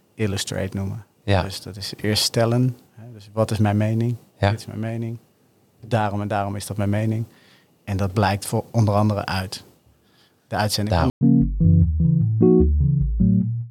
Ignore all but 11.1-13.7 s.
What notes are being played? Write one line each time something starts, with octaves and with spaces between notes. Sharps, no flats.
C#3 F3 A#3 C#4
G1
F#2 C#3 E3
D#2
C#3 E3
A2
F3 A#3 D#4 F#4
D2
C#3 E3
A1
A2 F#3 A3
A#2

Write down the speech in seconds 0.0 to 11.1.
illustrate noemen. Ja. Dus dat is eerst stellen. Hè, dus wat is mijn mening? Ja. Dit is mijn mening. Daarom en daarom is dat mijn mening. En dat blijkt voor onder andere uit de uitzending Daarom.